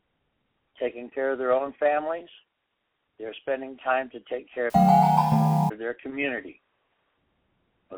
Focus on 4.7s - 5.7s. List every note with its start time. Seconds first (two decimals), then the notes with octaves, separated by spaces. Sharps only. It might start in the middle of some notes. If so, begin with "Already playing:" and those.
4.74 D#3 F#3 A3 F5 G5
4.88 F#5 G#5
5.03 G#5 A#5
5.17 A5 B5
5.32 D#3 F#3 A3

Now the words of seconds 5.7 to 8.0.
of their community. But